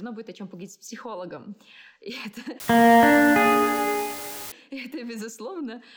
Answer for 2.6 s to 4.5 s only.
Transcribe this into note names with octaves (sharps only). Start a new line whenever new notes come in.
A#3
D4
G#4